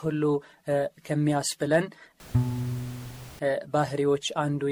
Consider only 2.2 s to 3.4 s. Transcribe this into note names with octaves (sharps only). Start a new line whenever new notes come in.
B2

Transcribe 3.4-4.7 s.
ባህሪዎች አንዱ